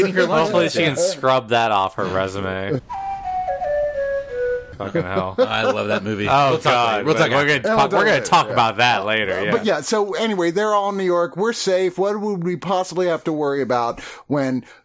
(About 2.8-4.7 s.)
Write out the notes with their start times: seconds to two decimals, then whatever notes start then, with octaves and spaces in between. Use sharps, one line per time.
2.90 B5
2.94 G5
3.25 F#5
3.48 C#5
3.60 F#5
3.64 D5
3.94 C#5
4.30 B4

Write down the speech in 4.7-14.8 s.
Fucking hell. I love that movie. Oh We'll talk god. we'll talk we're gonna talk, we'll we're gonna talk talk about that later. Yeah. But yeah, so anyway, they're all in New York. We're safe. What would we possibly have to worry about when